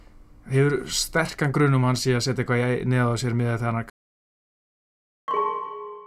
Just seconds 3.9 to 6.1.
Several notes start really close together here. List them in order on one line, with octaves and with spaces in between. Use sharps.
C#6 C6 G#4 A5